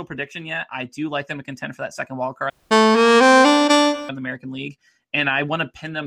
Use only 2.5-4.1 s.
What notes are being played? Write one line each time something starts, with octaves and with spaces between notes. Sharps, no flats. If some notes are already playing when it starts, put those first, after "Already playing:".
A3
A#3
C4
D4
D4